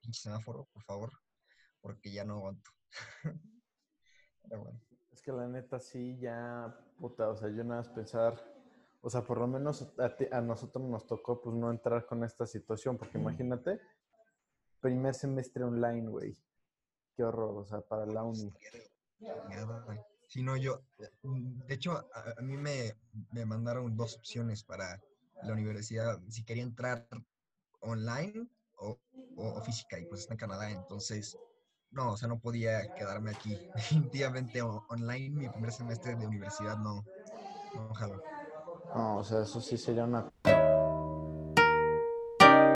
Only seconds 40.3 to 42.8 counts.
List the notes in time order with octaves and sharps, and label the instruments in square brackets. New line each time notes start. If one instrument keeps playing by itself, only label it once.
[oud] D#2 E4 C#5
[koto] A#4
[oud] C#3 D#4 [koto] G4 A#4 D5